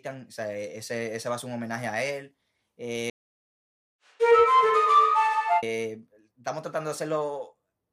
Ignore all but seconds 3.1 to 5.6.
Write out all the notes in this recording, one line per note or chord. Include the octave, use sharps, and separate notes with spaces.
A#4
E6
C6
A4
D#6
D6
D#6
A5
A5
F5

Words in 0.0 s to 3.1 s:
o sea, ese, ese va a ser un homenaje a él.